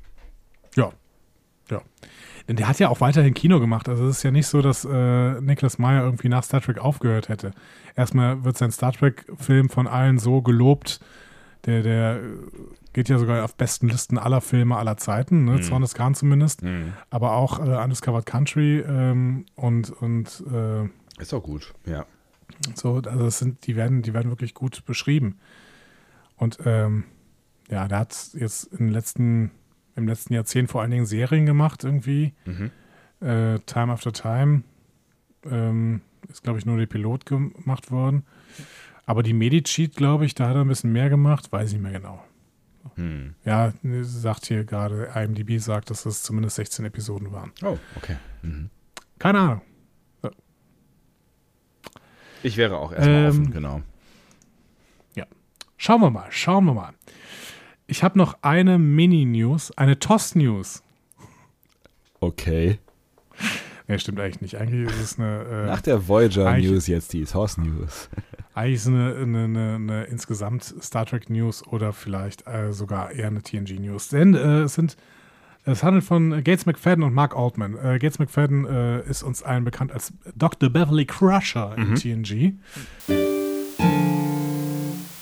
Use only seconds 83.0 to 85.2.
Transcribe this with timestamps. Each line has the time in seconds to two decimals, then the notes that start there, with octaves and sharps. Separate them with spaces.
83.08 D4 G4 D5
83.79 D3 F3 A#4 G#5 A5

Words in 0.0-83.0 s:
Ja. Ja. Denn der hat ja auch weiterhin Kino gemacht. Also es ist ja nicht so, dass äh, Nicholas Meyer irgendwie nach Star Trek aufgehört hätte. Erstmal wird sein Star Trek-Film von allen so gelobt. Der, der äh, geht ja sogar auf besten Listen aller Filme aller Zeiten, ne? Mhm. Zorn des Khan zumindest. Mhm. Aber auch äh, Undiscovered Country ähm, und, und äh, Ist auch gut, ja. so, also sind, die werden, die werden wirklich gut beschrieben. Und ähm, ja, der hat jetzt im letzten, im letzten Jahrzehnt vor allen Dingen Serien gemacht, irgendwie. Mhm. Äh, Time After Time ähm, ist, glaube ich, nur der Pilot gemacht worden. Aber die Medicheat, glaube ich, da hat er ein bisschen mehr gemacht, weiß ich nicht mehr genau. Hm. Ja, sagt hier gerade, IMDb sagt, dass es zumindest 16 Episoden waren. Oh, okay. Mhm. Keine Ahnung. Ich wäre auch erstmal Ähm, offen, genau. Schauen wir mal, schauen wir mal. Ich habe noch eine Mini-News, eine TOS-News. Okay. Nee, stimmt eigentlich nicht. Eigentlich ist es eine, äh, Nach der Voyager eigentlich- News jetzt die Source News. eigentlich ist es eine, eine, eine, eine insgesamt Star Trek News oder vielleicht äh, sogar eher eine TNG News. Denn äh, es sind es handelt von Gates McFadden und Mark Altman. Äh, Gates McFadden äh, ist uns allen bekannt als Dr. Beverly Crusher in TNG.